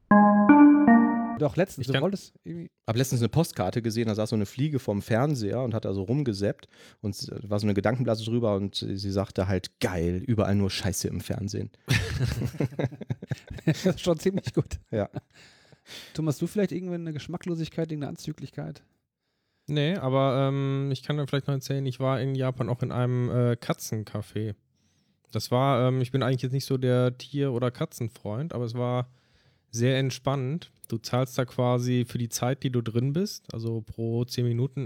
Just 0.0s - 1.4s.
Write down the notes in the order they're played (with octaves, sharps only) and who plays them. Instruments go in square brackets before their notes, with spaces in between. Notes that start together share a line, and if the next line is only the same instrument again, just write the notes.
[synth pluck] G#3
D4
A#3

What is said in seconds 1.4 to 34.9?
doch letztens, Ich du wolltest irgendwie. hab letztens eine Postkarte gesehen, da saß so eine Fliege vom Fernseher und hat da so rumgeseppt und es war so eine Gedankenblase drüber und sie sagte halt, geil, überall nur Scheiße im Fernsehen. das ist schon ziemlich gut. Ja. Thomas, du vielleicht irgendwie eine Geschmacklosigkeit, irgendeine Anzüglichkeit? Nee, aber ähm, ich kann dir vielleicht noch erzählen, ich war in Japan auch in einem äh, Katzencafé. Das war, ähm, ich bin eigentlich jetzt nicht so der Tier- oder Katzenfreund, aber es war sehr entspannend. Du zahlst da quasi für die Zeit, die du drin bist, also pro 10 Minuten